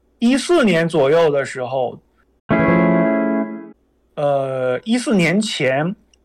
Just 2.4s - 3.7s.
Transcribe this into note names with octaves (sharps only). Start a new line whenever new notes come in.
F3 A3 C#4 E4 G#4
E3
F3